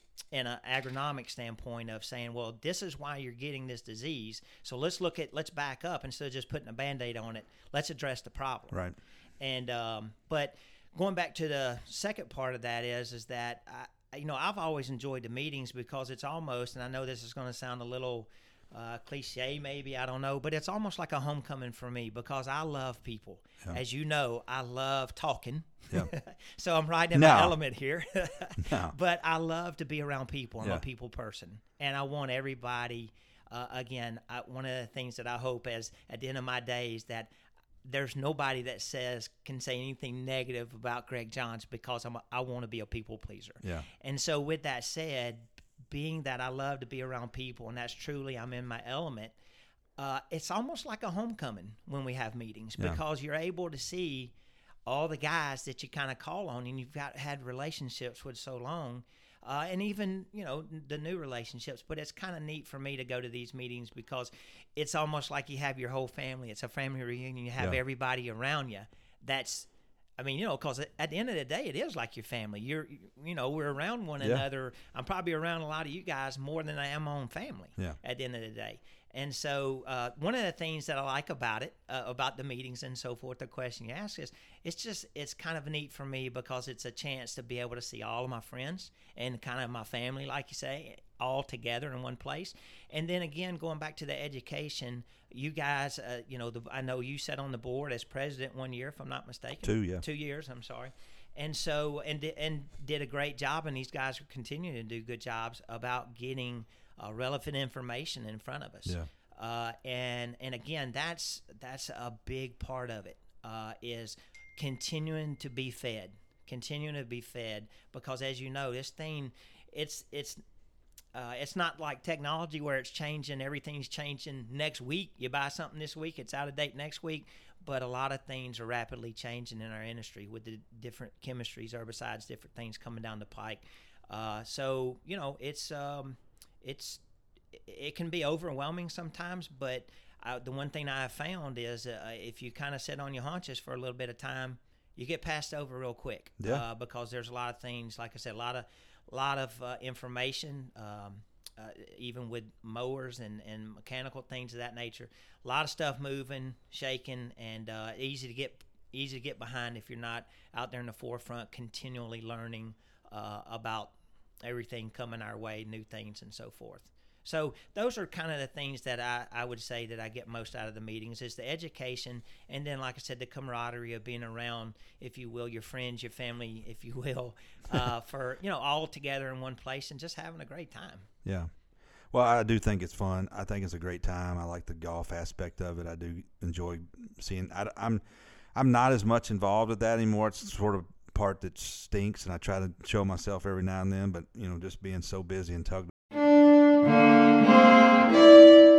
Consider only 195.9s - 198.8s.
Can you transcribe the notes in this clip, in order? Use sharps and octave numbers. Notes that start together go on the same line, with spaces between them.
D4
D3 A#3
G#3 A#3 C4
E4 D5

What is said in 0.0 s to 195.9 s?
in an agronomic standpoint of saying, well, this is why you're getting this disease. So let's look at, let's back up instead of just putting a band aid on it. Let's address the problem. Right. And, um, but going back to the second part of that is, is that, I, you know, I've always enjoyed the meetings because it's almost, and I know this is going to sound a little, uh, cliche maybe I don't know, but it's almost like a homecoming for me because I love people. As you know, I love talking. Yeah. so I'm right in No. my element here. No. But I love to be around people. I'm Yeah. a people person, and I want everybody. Uh, again, I, one of the things that I hope is at the end of my days that there's nobody that says can say anything negative about Greg Johns because I'm a, I want to be a people pleaser. Yeah. And so, with that said, being that I love to be around people, and that's truly I'm in my element, uh, it's almost like a homecoming when we have meetings Yeah. because you're able to see all the guys that you kind of call on and you've got had relationships with so long. Uh, and even you know the new relationships, but it's kind of neat for me to go to these meetings because it's almost like you have your whole family. It's a family reunion. You have Yeah. everybody around you. That's I mean, you know, because at the end of the day, it is like your family. You're, you know, we're around one Yeah. another. I'm probably around a lot of you guys more than I am my own family. Yeah. At the end of the day, and so uh, one of the things that I like about it, uh, about the meetings and so forth, the question you ask is, it's just it's kind of neat for me because it's a chance to be able to see all of my friends and kind of my family, like you say, all together in one place. And then again, going back to the education, you guys, uh, you know, the, I know you sat on the board as president one year, if I'm not mistaken. Two, yeah. Two years. I'm sorry. And so, and and did a great job, and these guys are continuing to do good jobs about getting uh, relevant information in front of us. Yeah. Uh, and and again, that's that's a big part of it. Uh, is continuing to be fed, continuing to be fed, because as you know, this thing, it's it's uh, it's not like technology where it's changing. Everything's changing next week. You buy something this week, it's out of date next week. But a lot of things are rapidly changing in our industry with the different chemistries, herbicides, different things coming down the pike. Uh, so you know, it's um, it's it can be overwhelming sometimes. But I, the one thing I have found is uh, if you kind of sit on your haunches for a little bit of time, you get passed over real quick. Yeah. Uh, because there's a lot of things, like I said, a lot of lot of uh, information. Um, uh, even with mowers and, and mechanical things of that nature, a lot of stuff moving, shaking, and uh, easy to get easy to get behind if you're not out there in the forefront, continually learning uh, about everything coming our way, new things, and so forth. So those are kind of the things that I, I would say that I get most out of the meetings is the education and then like I said the camaraderie of being around if you will your friends your family if you will uh, for you know all together in one place and just having a great time. Yeah. Well, I do think it's fun. I think it's a great time. I like the golf aspect of it. I do enjoy seeing. I, am I'm not as much involved with that anymore. It's sort of part that stinks, and I try to show myself every now and then. But you know, just being so busy and tugged